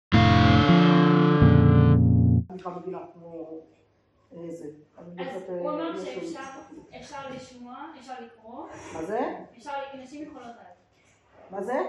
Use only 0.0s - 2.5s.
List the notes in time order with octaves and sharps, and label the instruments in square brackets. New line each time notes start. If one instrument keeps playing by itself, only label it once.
[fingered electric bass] F1 A2 [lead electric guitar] D3 F5
[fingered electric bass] F3
F2 A#2 C#3